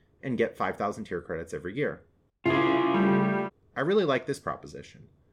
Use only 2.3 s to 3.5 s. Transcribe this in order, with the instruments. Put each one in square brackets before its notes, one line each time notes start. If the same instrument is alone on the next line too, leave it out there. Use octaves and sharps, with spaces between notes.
[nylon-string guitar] C#3 [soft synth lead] E4 [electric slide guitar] F4 G#4
[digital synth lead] G3 [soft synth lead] A3